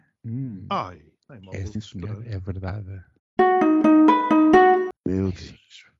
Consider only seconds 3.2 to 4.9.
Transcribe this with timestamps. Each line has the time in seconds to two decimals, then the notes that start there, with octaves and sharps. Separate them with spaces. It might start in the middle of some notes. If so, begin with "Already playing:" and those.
3.39 F#4
3.61 D#4
3.84 D#4
4.08 B4
4.31 D#4
4.53 F#4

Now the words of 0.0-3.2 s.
Hum, Ai, é vou sim senhor, é verdade.